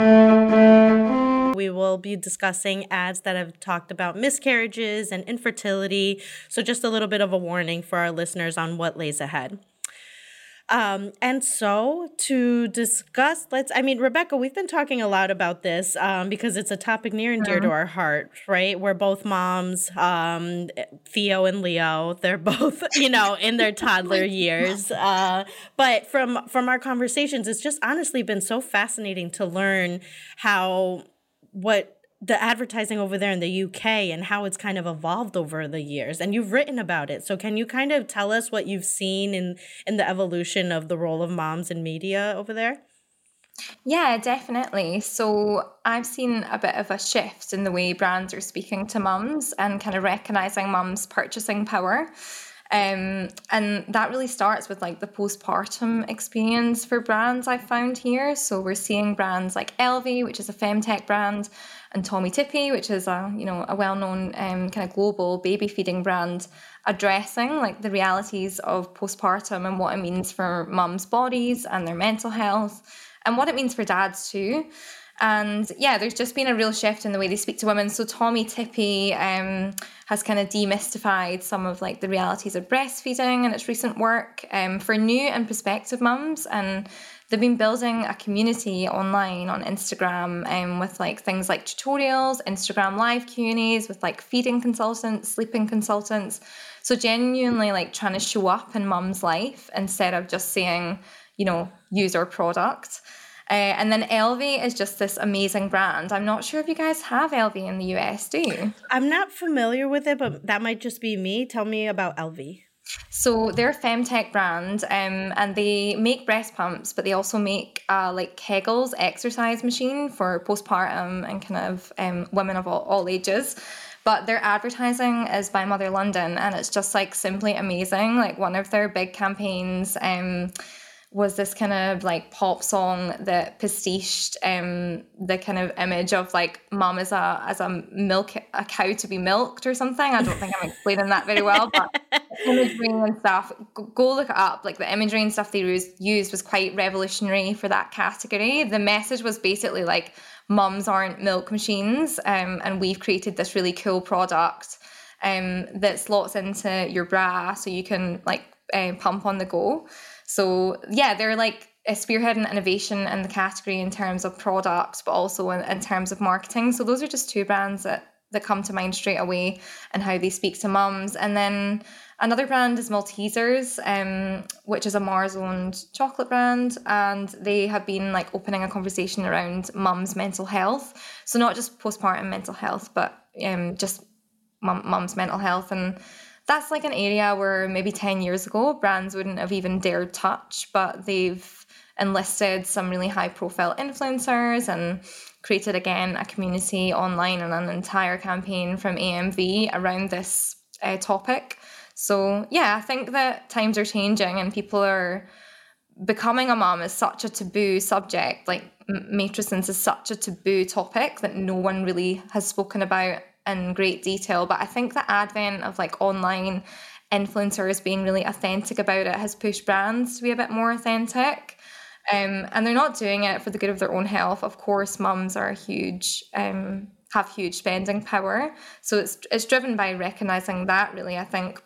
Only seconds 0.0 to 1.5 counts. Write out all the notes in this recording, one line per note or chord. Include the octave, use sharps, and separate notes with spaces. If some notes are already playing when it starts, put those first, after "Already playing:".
Already playing: A3
A3
C4